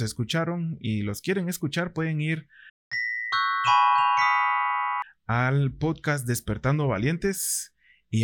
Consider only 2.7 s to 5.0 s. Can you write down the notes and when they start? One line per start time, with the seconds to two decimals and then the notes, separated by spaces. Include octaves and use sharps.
2.92 A#6 B6
3.32 C#6 E6 F#6 G6
3.64 G#5 B5 C#6 D#7 E7 G7
3.95 G6 F7
4.17 D#6 F6 B6 C#7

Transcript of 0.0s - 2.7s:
escucharon y los quieren escuchar, pueden ir